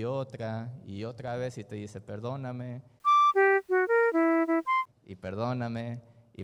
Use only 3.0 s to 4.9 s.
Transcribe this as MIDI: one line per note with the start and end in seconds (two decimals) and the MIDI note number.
3.05 3.30 86
3.35 3.57 67
3.70 3.87 66
3.88 4.12 70
4.13 4.46 64
4.47 4.59 64
4.66 4.80 84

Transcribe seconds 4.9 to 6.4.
y perdóname y